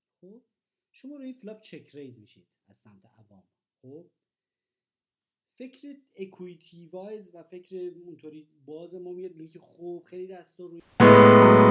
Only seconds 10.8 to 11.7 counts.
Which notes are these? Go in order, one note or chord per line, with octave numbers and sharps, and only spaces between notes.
A2 G#3 B3
F#3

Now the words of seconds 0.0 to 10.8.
خب شما رو این flop check raise میشید از سمت عوام. خب فکر equity wise و فکر اونطوری باز ما میاد میگه که خب خیلی دستا روی